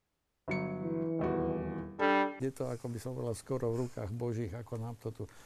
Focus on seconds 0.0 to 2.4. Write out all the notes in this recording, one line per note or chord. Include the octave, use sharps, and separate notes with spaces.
G1 F#3 C#7
E3
D#1 E2 F#4
G3 D4 A4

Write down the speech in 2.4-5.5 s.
Je to, ako by som povedal, skoro v rukách Božích, ako nám to tu